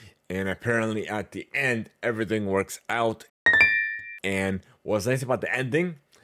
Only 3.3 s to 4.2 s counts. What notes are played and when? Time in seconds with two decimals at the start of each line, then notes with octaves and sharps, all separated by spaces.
3.46 A#6
3.53 A6
3.61 D7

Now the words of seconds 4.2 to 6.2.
And what's nice about the ending,